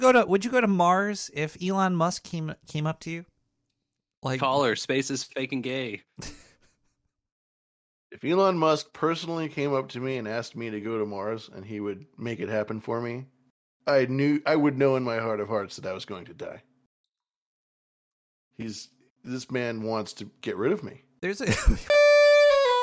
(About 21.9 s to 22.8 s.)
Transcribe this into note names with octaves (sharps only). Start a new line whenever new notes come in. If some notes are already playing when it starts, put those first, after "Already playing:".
Already playing: D5
C#5
B4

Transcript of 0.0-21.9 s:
go to Would you go to Mars if Elon Musk came came up to you? Like, Caller, space is fake and gay. if Elon Musk personally came up to me and asked me to go to Mars and he would make it happen for me, I knew I would know in my heart of hearts that I was going to die. He's this man wants to get rid of me. there's a